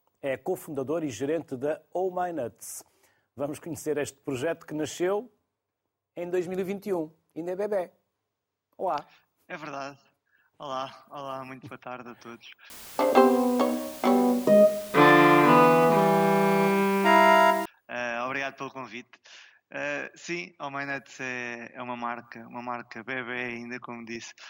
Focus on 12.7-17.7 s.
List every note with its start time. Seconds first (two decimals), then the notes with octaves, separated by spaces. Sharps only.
12.99 C#3 E3 D4 C5
13.15 B3 C4 G4 C5
13.60 D#4 C#5
14.04 F#3 G3 B3 C#5
14.47 G#3 D#5
14.94 D3 F3
15.46 E3 B3
15.92 G3
17.04 E4 F5 A#5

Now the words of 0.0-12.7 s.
é cofundador e gerente da Oh My Nuts. Vamos conhecer este projeto que nasceu em 2021. Ainda é bebê. Olá. É verdade. Olá, olá, muito boa tarde a todos.